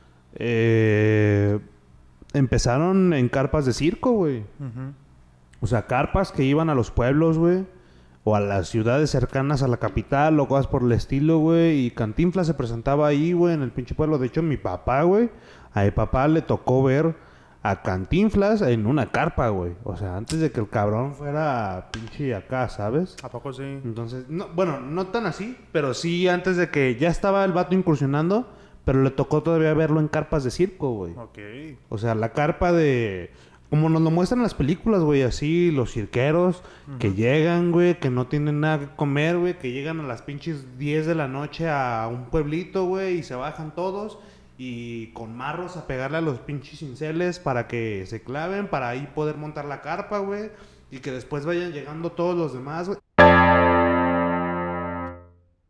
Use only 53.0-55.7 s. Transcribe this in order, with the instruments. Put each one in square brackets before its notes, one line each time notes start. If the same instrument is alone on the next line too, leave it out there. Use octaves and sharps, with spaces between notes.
[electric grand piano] F2 C4 D5 A5 G#6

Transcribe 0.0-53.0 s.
eh, empezaron en carpas de circo, güey. O sea, carpas que iban a los pueblos, güey. O a las ciudades cercanas a la capital o cosas por el estilo, güey. Y Cantinflas se presentaba ahí, güey, en el pinche pueblo. De hecho, mi papá, güey, a mi papá le tocó ver a Cantinflas en una carpa, güey. O sea, antes de que el cabrón fuera pinche acá, ¿sabes? ¿A poco sí? Entonces, no, bueno, no tan así, pero sí antes de que ya estaba el vato incursionando, pero le tocó todavía verlo en carpas de circo, güey. Ok. O sea, la carpa de... Como nos lo muestran las películas, güey, así, los cirqueros que llegan, güey, que no tienen nada que comer, güey, que llegan a las pinches 10 de la noche a un pueblito, güey, y se bajan todos y con marros a pegarle a los pinches cinceles para que se claven, para ahí poder montar la carpa, güey, y que después vayan llegando todos los demás, güey.